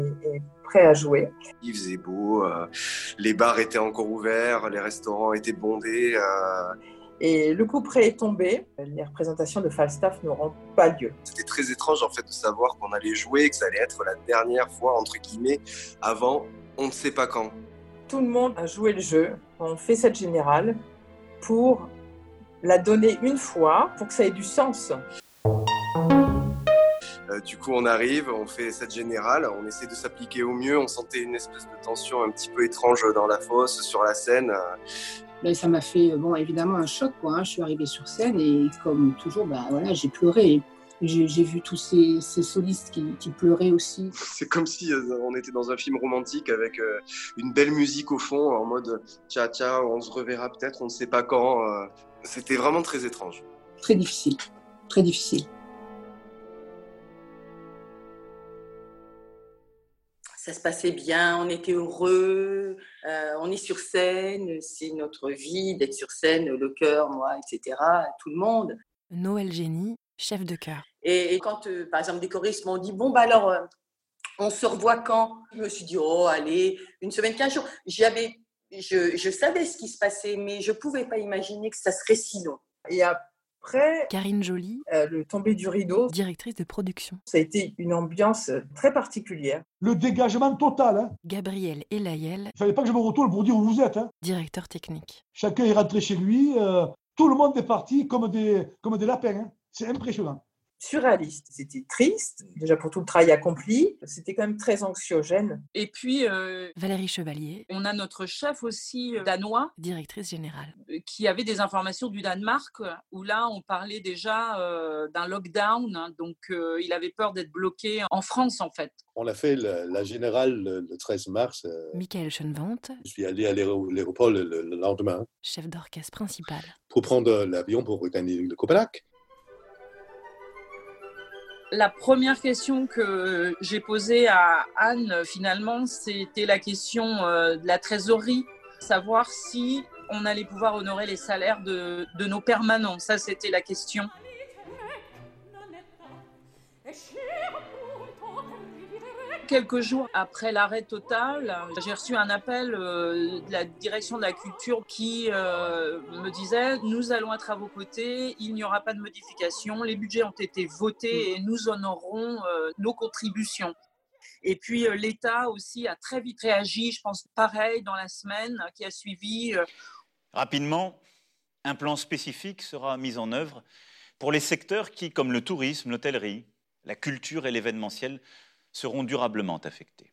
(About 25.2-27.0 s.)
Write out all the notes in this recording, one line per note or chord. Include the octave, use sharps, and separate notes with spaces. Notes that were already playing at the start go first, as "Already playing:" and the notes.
A2
A#5
E3
C#4
C#2
D#5